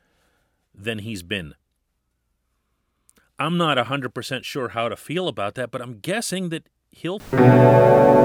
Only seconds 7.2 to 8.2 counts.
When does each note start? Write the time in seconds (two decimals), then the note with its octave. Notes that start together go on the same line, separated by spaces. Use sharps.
7.33 C3
7.37 G2 B2 D3 F#3 A3